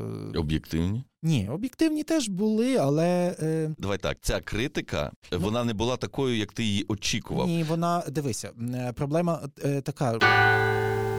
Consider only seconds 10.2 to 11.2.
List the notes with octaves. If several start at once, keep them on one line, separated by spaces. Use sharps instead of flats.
A2 G4 F#5